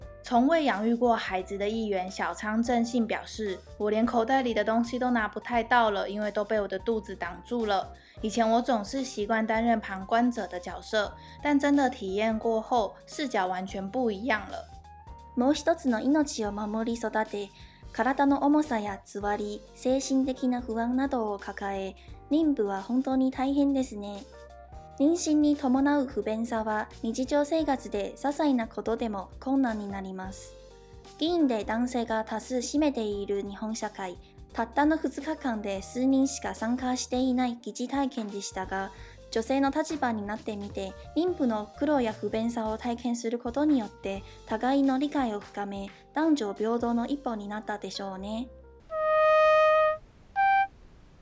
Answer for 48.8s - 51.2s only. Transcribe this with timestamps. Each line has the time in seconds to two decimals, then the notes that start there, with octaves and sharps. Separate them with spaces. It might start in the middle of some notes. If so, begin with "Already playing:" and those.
48.92 D#5
50.37 G5